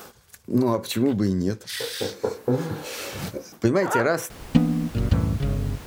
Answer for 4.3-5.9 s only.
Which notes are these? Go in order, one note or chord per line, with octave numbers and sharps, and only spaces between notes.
E3 A#3 B3 D4
F#1 F#2 A#2
C2 F#2 A2 E3
G1 C#3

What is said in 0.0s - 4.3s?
Ну, а почему бы и нет? Понимаете, раз